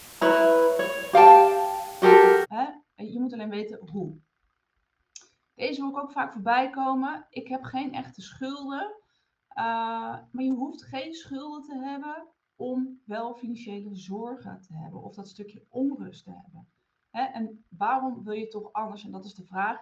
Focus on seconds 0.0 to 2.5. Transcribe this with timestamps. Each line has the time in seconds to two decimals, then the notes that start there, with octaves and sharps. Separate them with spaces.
0.21 E4 B4 C#5 A#5
0.79 C#5
1.13 G4 F5 G5 A5
2.02 F#4 G4 A4 A#4